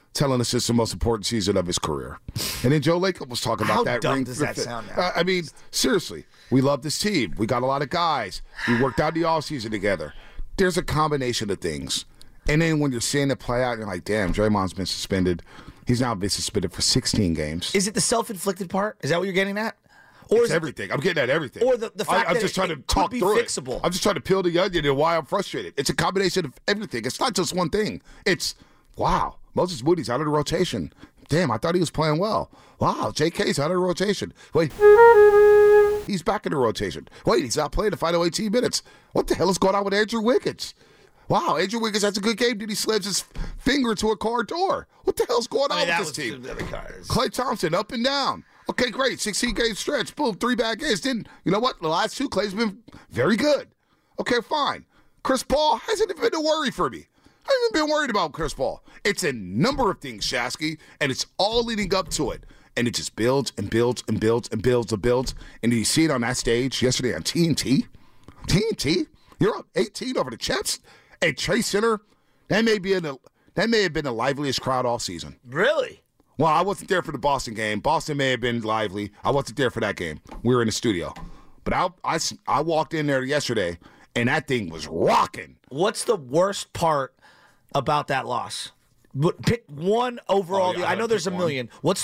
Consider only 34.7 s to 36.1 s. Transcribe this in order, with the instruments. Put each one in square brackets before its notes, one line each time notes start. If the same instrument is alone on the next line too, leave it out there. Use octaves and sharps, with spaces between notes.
[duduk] G#4
A#4
G#4
G#4